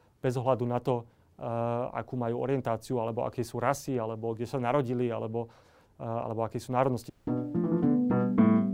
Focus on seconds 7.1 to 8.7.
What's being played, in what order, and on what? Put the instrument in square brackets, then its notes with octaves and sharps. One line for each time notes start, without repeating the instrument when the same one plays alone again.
[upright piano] B2 [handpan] D4
[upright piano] F3 [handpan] A3
[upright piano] E3
F3
[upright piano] D3 [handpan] B3
[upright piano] B2 [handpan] G3
[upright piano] A2 [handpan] G3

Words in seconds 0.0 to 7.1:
bez ohľadu na to, uh, akú majú orientáciu, alebo aké sú rasy, alebo kde sa narodili, alebo, uh, alebo aké sú národnosti.